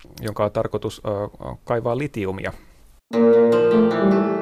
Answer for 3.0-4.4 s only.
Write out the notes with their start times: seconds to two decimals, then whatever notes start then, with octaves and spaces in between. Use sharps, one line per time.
3.13 A#2 A#3
3.33 A#2
3.52 F3
3.71 A3 G4
3.91 E3
4.00 G3
4.11 A3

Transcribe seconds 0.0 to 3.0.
jonka on tarkoitus kaivaa litiumia,